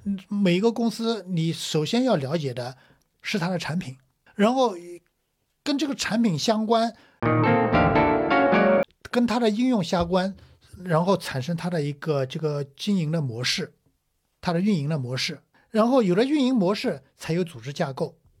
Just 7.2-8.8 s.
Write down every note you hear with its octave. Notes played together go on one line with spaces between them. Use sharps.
A#2 D#3
A#3 C4 A4
A1 D#2 D3 G4 E5 F5
A#3 D4 E4 F#4 A4
C#4 F#4 C#5 F5
F#3 G#3 A#3 A#4 C#5 D5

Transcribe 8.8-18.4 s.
跟它的应用相关，然后产生它的一个这个经营的模式，它的运营的模式，然后有了运营模式，才有组织架构。